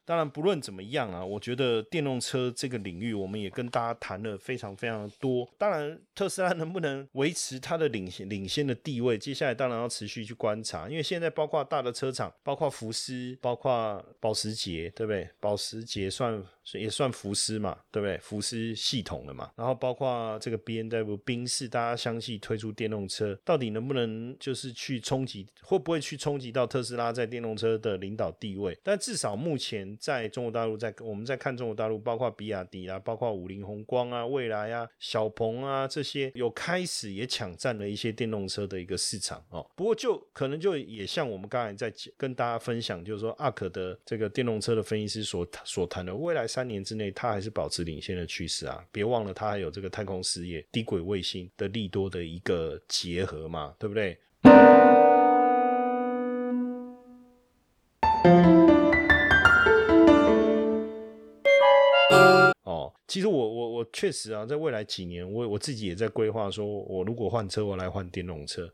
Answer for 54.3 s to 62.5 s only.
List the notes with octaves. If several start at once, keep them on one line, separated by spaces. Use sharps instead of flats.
B3 C4 D4 A#4
A5
F3
E4
D4
B6
A6
G6
F6
A4
E4
D4
A3
C#5 C7
D5 G#5 A5 B5
F5
C#3 F#3 E4 F#4 G4 F6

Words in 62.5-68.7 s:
哦，其实我我我确实啊，在未来几年，我我自己也在规划，说我如果换车，我来换电动车。